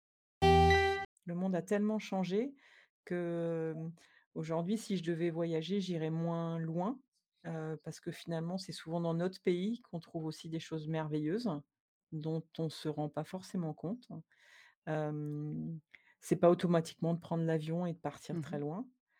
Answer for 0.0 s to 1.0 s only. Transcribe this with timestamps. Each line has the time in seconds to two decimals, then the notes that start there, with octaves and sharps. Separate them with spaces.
0.42 E2 G4
0.70 G5 B6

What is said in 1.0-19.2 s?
Le monde a tellement changé que, hem, aujourd'hui, si je devais voyager, j'irais moins loin, heu, parce que finalement, c'est souvent dans notre pays qu'on trouve aussi des choses merveilleuses, dont on se rend pas forcément compte. C'est pas automatiquement de prendre l'avion et de partir Mmh très loin,